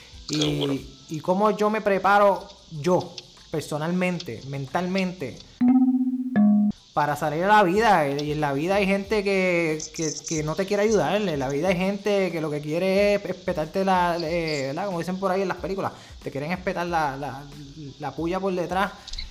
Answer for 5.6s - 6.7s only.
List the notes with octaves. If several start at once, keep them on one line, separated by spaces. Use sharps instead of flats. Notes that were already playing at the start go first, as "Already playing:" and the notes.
B3
C4
G#3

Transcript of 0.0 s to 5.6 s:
y, y cómo yo me preparo yo, personalmente, mentalmente,